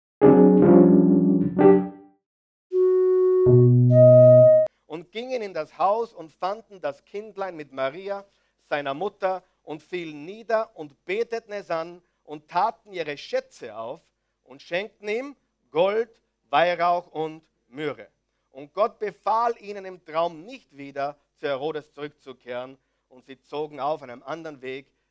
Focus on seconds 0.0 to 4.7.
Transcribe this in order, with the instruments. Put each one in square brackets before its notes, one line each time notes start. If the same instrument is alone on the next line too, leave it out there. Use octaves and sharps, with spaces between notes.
[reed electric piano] F#3 C4 D4 G#4
F3 G3 C#4 D4
F#3 D4 G4
[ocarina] F#4
[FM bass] B2
[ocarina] D#5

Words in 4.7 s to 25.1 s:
und gingen in das Haus und fanden das Kindlein mit Maria, seiner Mutter, und fielen nieder und beteten es an und taten ihre Schätze auf und schenkten ihm Gold, Weihrauch und Myrrhe. Und Gott befahl ihnen im Traum nicht wieder zu Herodes zurückzukehren, und sie zogen auf einem anderen Weg